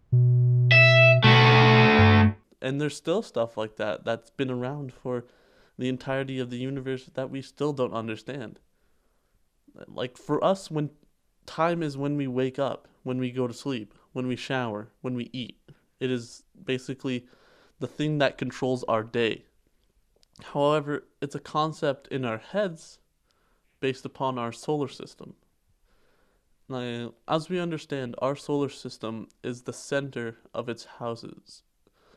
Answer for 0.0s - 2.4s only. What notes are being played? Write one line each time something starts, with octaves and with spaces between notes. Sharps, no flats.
B2
E5
B2 A3 F#4
G2